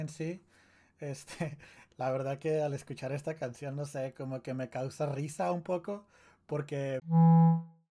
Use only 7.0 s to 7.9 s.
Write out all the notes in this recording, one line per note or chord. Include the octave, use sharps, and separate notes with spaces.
E3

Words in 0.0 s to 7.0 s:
en sí, este, la verdad que al escuchar esta canción, no sé, como que me causa risa un poco, porque